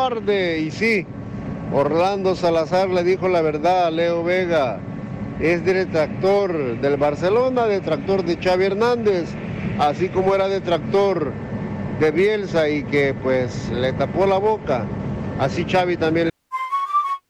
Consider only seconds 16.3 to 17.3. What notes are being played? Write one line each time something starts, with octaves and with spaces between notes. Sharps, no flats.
C6
C#6
D6
C#6